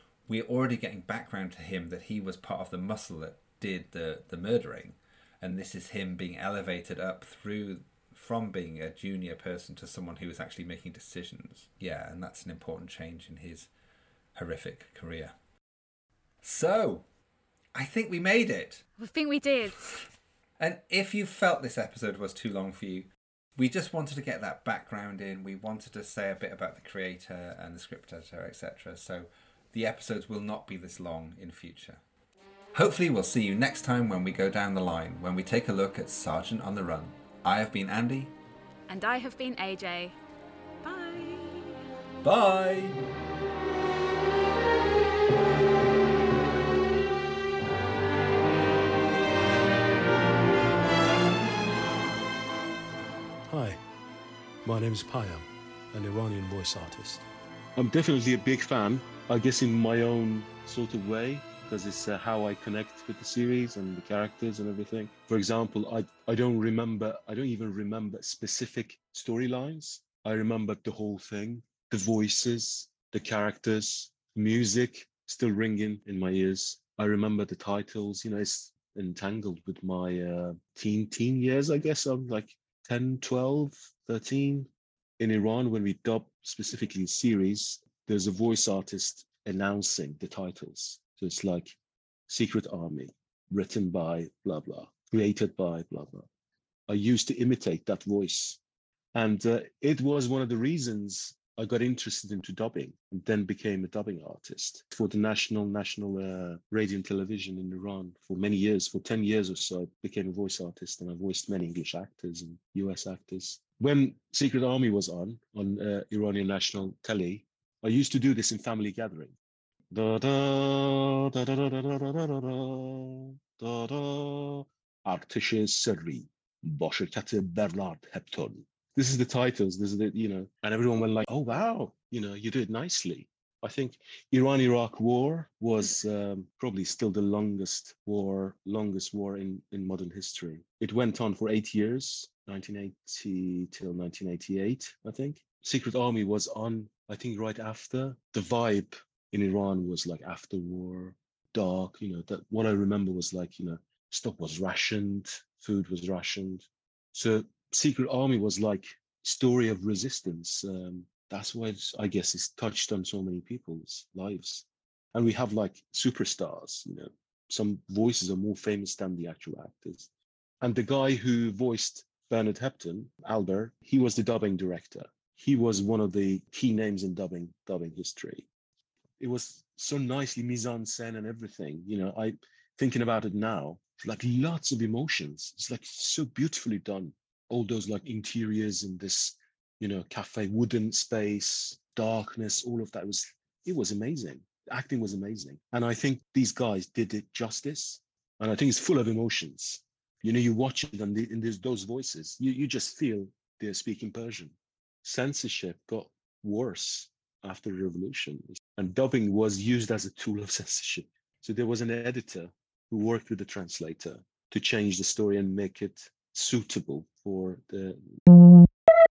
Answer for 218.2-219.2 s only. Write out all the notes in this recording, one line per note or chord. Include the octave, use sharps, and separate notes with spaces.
F3
E5